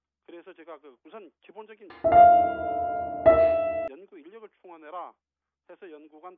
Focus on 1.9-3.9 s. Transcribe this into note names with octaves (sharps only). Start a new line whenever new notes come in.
E5
F5
E5